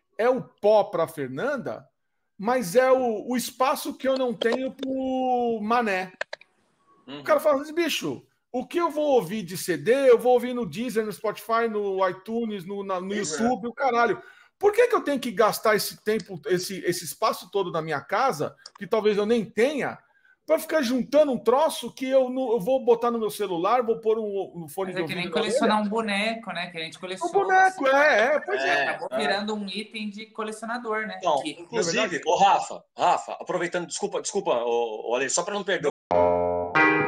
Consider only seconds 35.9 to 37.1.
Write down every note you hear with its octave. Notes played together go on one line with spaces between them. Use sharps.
F2
D#3 G4 G#4 B4